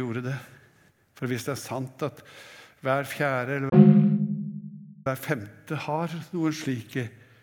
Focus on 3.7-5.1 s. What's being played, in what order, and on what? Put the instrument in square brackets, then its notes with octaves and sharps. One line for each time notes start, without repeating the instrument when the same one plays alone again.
[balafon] D3 D#3 G3 G#3 F#4